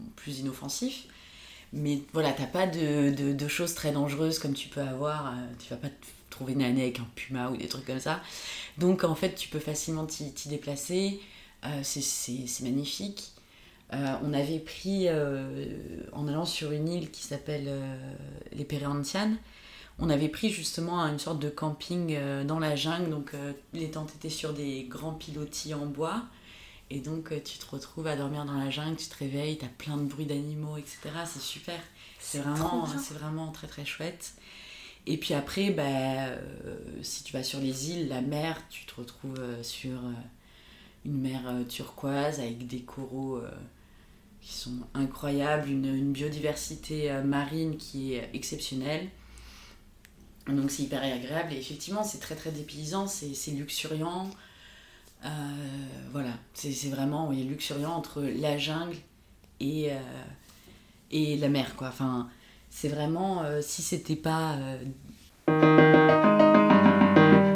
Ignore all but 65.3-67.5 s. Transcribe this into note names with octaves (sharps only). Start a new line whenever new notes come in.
D#3
D#3
D#3
D#3
D#4
G#3
D#4
G#3
G2
G2
G2
D#3
G3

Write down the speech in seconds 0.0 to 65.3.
plus inoffensifs. Mais voilà, t'as pas de, de, choses très dangereuses comme tu peux avoir, euh, tu vas pas te trouver nez avec un puma ou des trucs comme ça. Donc en fait, tu peux facilement t'y déplacer, euh, c'est magnifique. Euh, on avait pris, euh, en allant sur une île qui s'appelle les Péréantianes, on avait pris justement une sorte de camping dans la jungle. Donc les tentes étaient sur des grands pilotis en bois. Et donc tu te retrouves à dormir dans la jungle, tu te réveilles, t'as plein de bruits d'animaux, etc. C'est super. C'est vraiment, c'est vraiment très très chouette. Et puis après, bah, si tu vas sur les îles, la mer, tu te retrouves sur une mer turquoise avec des coraux qui sont incroyables, une, biodiversité euh, marine qui est exceptionnelle. Donc c'est hyper agréable et effectivement c'est très très dépaysant, c'est luxuriant. Euh, voilà, c'est vraiment il luxuriant entre la jungle et, euh, et la mer quoi. Enfin, c'est vraiment si c'était pas